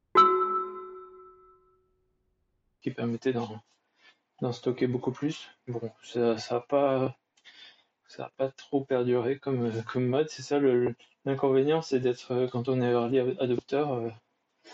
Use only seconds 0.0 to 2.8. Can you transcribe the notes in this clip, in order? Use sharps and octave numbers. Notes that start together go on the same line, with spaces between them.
F#4 E6